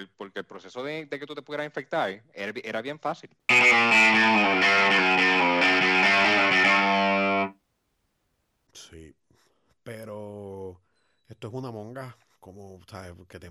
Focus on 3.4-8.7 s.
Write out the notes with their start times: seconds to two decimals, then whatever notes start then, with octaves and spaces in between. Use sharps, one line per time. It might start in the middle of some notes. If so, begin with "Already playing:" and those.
3.50 B2
3.61 B2
3.71 A#2
3.92 A2
4.14 A2
4.35 G#2
4.44 G2
4.53 F#2
4.61 G2
4.91 G2
4.98 F#2
5.18 F#2
5.40 F2
5.61 F#2
5.81 F#2
6.02 G2
6.24 G#2
6.37 G2
6.51 F#2
6.64 G2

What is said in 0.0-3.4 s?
el, porque el proceso de, que tú te pudieras infectar era, bien fácil.